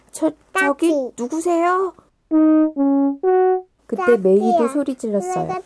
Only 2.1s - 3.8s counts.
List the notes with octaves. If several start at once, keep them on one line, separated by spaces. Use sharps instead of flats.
D#4
C#4
F#4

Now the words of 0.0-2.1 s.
저. 저기 누구세요?